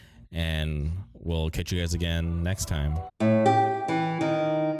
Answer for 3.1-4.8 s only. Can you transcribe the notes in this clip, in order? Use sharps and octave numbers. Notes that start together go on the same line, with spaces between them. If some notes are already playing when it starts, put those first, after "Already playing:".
A2
G4
E3
D#3